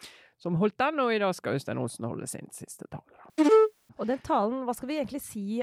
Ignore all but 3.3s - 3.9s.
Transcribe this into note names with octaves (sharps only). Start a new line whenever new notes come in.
D#4
D4
A4